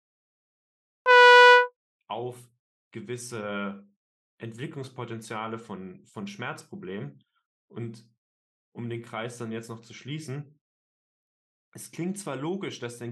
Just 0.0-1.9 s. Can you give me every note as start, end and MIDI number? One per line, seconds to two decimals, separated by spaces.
1.08 1.63 71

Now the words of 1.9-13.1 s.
auf gewisse Entwicklungspotenziale von, von Schmerzproblemen. Und um den Kreis dann jetzt noch zu schließen, es klingt zwar logisch, dass dein